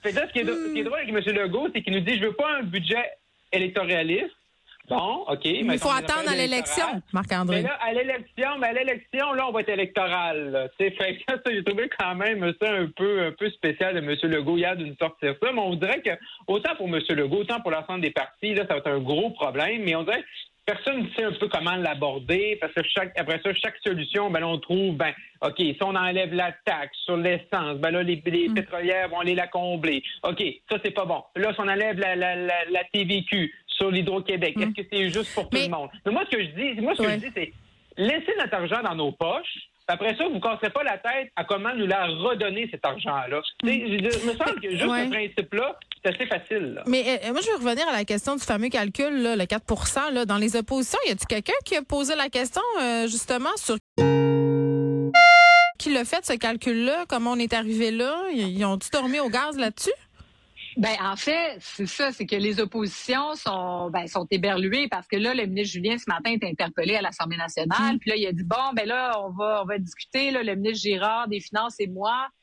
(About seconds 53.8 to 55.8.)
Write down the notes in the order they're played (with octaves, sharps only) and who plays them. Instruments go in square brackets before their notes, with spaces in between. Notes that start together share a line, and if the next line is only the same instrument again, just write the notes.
[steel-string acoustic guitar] C#3 A#4
[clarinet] F5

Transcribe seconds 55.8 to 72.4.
qui l'a fait, ce calcul-là? Comment on est arrivé là? Ils ils ont-tu dormi au gaz là-dessus? Ben en fait, c'est ça, c'est que les oppositions sont ben sont éberluées parce que là le ministre Julien ce matin est interpellé à l'Assemblée nationale, mm. puis là il a dit bon ben là on va on va discuter là le ministre Girard des Finances et moi